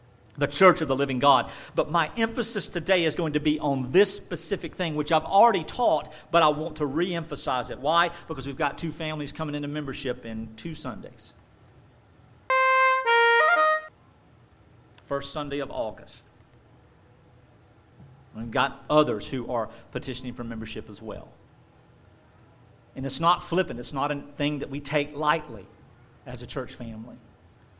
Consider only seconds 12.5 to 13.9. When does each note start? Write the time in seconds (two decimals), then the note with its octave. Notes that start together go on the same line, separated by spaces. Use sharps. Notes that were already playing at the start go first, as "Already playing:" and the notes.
Already playing: C5
13.06 A#4
13.40 D#5
13.49 F5
13.56 D#5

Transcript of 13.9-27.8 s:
First Sunday of August. We've got others who are petitioning for membership as well. And it's not flippant, it's not a thing that we take lightly as a church family.